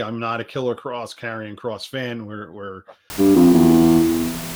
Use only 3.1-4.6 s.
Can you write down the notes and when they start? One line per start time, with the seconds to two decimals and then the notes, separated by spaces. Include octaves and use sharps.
3.19 G2
3.36 F2
3.54 E2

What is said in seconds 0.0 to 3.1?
I'm not a Killer Kross Karrion Kross fan. We're we're